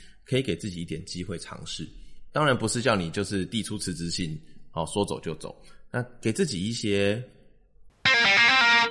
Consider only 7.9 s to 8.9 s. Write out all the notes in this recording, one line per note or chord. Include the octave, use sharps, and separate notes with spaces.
C4
A#3
G3
A#3
C4
A#3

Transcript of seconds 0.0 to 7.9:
可以给自己一点机会尝试。当然不是叫你就是递出辞职信，好说走就走。那给自己一些